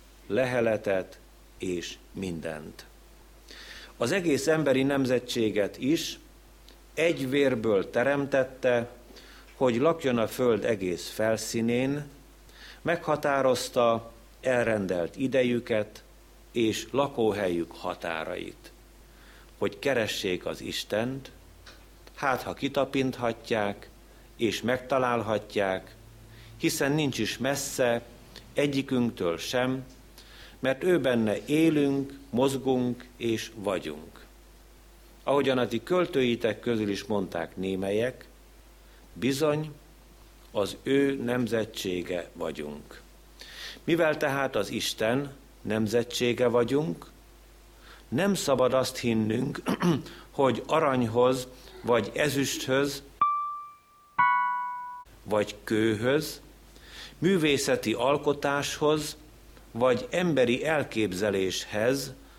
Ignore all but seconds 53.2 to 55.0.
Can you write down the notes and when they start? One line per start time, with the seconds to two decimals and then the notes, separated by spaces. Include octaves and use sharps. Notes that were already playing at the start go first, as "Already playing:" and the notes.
53.21 D6
54.18 B5 C#6 F#6